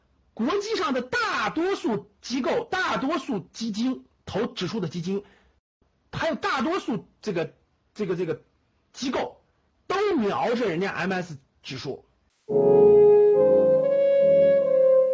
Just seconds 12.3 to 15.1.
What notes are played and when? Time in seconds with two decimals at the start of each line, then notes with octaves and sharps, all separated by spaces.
12.50 E2 C#3 F#3 A3 G#4
13.35 F#2 D#3 G#3 C5
13.78 C#5
14.19 F#2 E3 G#3
14.62 C5